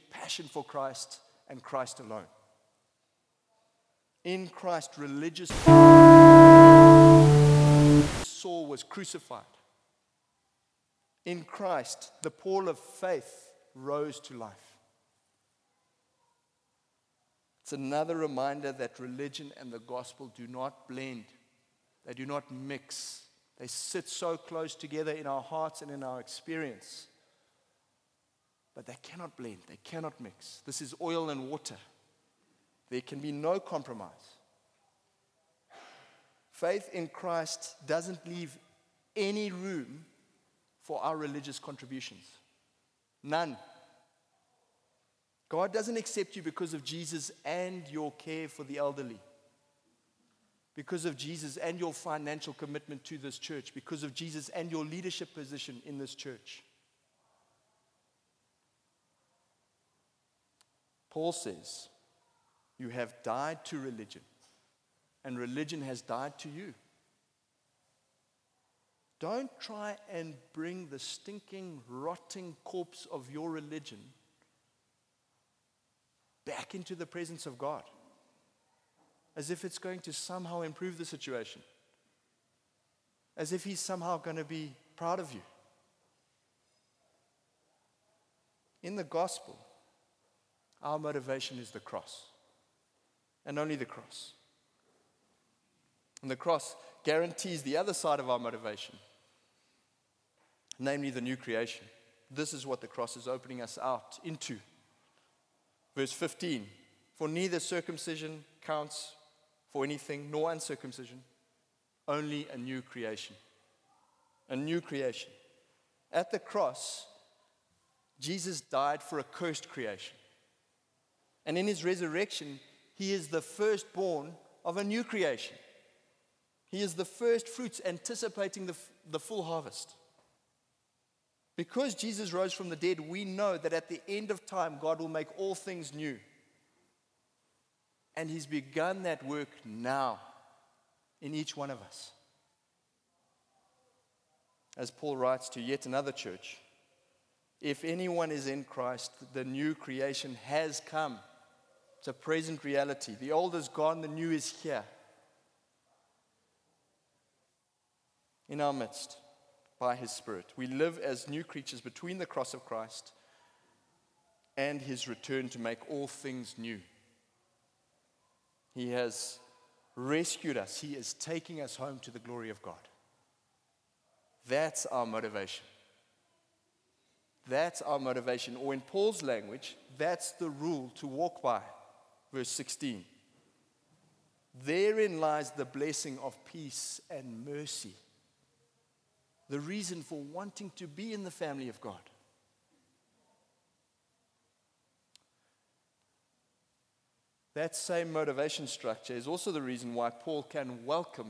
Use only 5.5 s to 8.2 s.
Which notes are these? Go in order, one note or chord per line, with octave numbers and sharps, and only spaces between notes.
D3 E4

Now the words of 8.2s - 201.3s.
Saul was crucified. In Christ, the Paul of faith rose to life. It's another reminder that religion and the gospel do not blend, they do not mix. They sit so close together in our hearts and in our experience. But they cannot blend, they cannot mix. This is oil and water. There can be no compromise. Faith in Christ doesn't leave any room for our religious contributions. None. God doesn't accept you because of Jesus and your care for the elderly, because of Jesus and your financial commitment to this church, because of Jesus and your leadership position in this church. Paul says, You have died to religion. and religion has died to you. Don't try and bring the stinking, rotting corpse of your religion back into the presence of God as if it's going to somehow improve the situation, as if He's somehow going to be proud of you. In the gospel, our motivation is the cross, and only the cross. And the cross guarantees the other side of our motivation, namely the new creation. This is what the cross is opening us out into. Verse 15 For neither circumcision counts for anything, nor uncircumcision, only a new creation. A new creation. At the cross, Jesus died for a cursed creation. And in his resurrection, he is the firstborn of a new creation. He is the first fruits anticipating the, the full harvest. Because Jesus rose from the dead, we know that at the end of time, God will make all things new. And He's begun that work now in each one of us. As Paul writes to yet another church, if anyone is in Christ, the new creation has come. It's a present reality. The old is gone, the new is here. in our midst by his Spirit. We live as new creatures between the cross of Christ and his return to make all things new. He has rescued us, he is taking us home to the glory of God. That's our motivation. That's our motivation. Or in Paul's language, that's the rule to walk by. Verse 16. Therein lies the blessing of peace and mercy the reason for wanting to be in the family of God. That same motivation structure is also the reason why Paul can welcome,